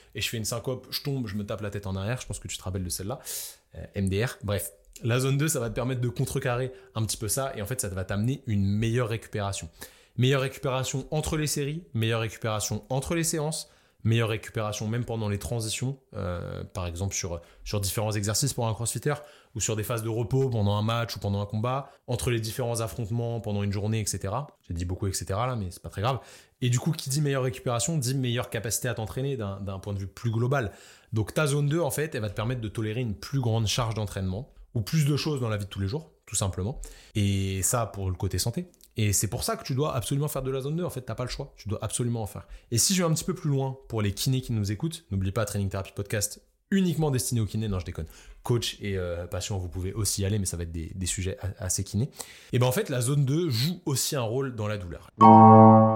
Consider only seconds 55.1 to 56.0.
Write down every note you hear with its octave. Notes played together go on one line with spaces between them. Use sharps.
A2 G5 A#5 C#6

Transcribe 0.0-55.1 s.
et je fais une syncope, je tombe, je me tape la tête en arrière, je pense que tu te rappelles de celle-là, euh, MDR, bref. La zone 2, ça va te permettre de contrecarrer un petit peu ça et en fait, ça va t'amener une meilleure récupération. Meilleure récupération entre les séries, meilleure récupération entre les séances, meilleure récupération même pendant les transitions, euh, par exemple sur sur différents exercices pour un crossfitter ou sur des phases de repos pendant un match ou pendant un combat, entre les différents affrontements pendant une journée, etc. J'ai dit beaucoup etc là, mais c'est pas très grave. Et du coup, qui dit meilleure récupération dit meilleure capacité à t'entraîner d'un point de vue plus global. Donc ta zone 2 en fait, elle va te permettre de tolérer une plus grande charge d'entraînement ou plus de choses dans la vie de tous les jours, tout simplement. Et ça pour le côté santé. Et c'est pour ça que tu dois absolument faire de la zone 2. En fait, t'as pas le choix. Tu dois absolument en faire. Et si je vais un petit peu plus loin pour les kinés qui nous écoutent, n'oublie pas Training Therapy Podcast uniquement destiné aux kinés, non je déconne, coach et euh, patient vous pouvez aussi y aller mais ça va être des, des sujets assez kinés. Et ben en fait la zone 2 joue aussi un rôle dans la douleur.